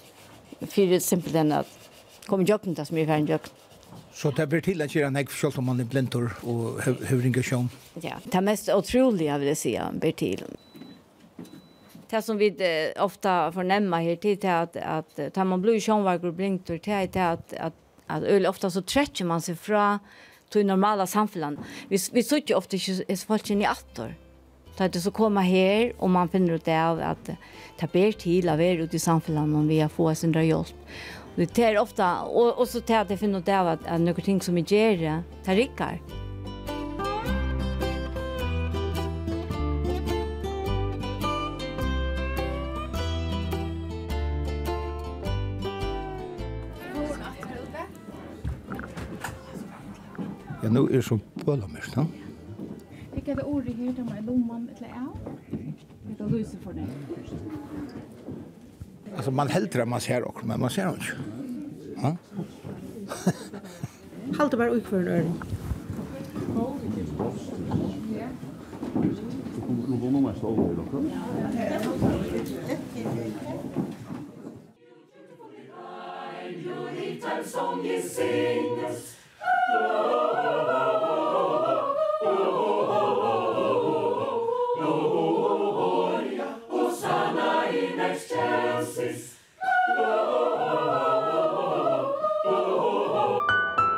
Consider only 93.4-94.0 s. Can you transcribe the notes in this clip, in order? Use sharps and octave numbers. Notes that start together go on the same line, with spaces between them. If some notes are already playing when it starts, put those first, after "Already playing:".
Already playing: D6
F#6
E6